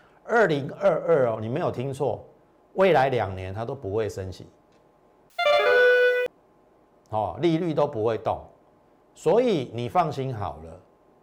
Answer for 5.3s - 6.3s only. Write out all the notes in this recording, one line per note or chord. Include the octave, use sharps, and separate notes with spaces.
F5
D5
F5
G#4
B4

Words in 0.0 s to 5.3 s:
二零二二哦，你没有听错，未来两年它都不会升息，